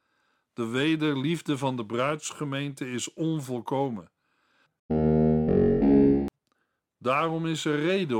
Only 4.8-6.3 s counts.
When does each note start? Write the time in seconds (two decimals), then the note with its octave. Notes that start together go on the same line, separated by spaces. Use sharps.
4.90 D#2
5.47 F#1
5.81 C#2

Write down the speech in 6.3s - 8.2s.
Daarom is er reden